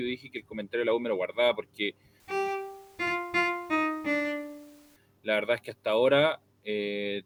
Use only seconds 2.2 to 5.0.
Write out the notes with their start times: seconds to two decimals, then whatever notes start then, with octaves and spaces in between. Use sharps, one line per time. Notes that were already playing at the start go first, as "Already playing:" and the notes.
2.29 G4
2.99 F4
3.34 F4
3.70 D#4
4.06 D4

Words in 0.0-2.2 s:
dije que el comentario de la U me lo guardaba porque